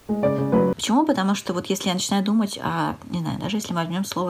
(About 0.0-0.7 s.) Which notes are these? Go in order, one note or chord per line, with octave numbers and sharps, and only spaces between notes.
G#3
C#3 D5
C#3
F#3 B4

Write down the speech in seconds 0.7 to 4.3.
Почему? Потому что вот если я начинаю думать о, не знаю, даже если мы возьмем слово